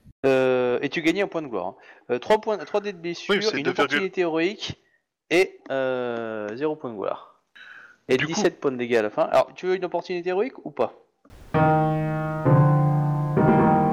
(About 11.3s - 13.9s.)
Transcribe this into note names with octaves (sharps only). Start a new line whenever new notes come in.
D#3
D3 F3
D#3 G3
G3 A#3
D#3 G3